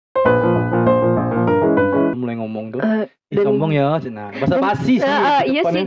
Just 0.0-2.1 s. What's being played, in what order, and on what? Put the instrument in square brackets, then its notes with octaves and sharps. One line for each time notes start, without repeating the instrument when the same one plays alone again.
[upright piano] C5
A#1 B4
A#2 F3
A#1
A#2 F3
A#1 C5
A#2 F3
A#1
A#2 F3
G2 A#4
E3 G#3 C#4
G2 B4
E3 G#3 C#4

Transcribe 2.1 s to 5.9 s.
mulai ngomong tuh. "Ih, dan- sombong ya, cina. Bahasa basi sih. Eh, iya sih